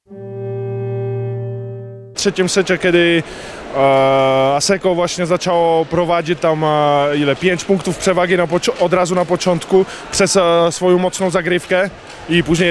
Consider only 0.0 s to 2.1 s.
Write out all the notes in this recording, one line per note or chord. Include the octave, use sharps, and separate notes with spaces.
A#2 G3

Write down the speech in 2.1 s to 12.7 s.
trzecim secie, kiedy e, Aseko właśnie zaczęło prowadzić tam e, ile, 5 punktów przewagi od razu na początku przez swoją mocną zagrywkę i później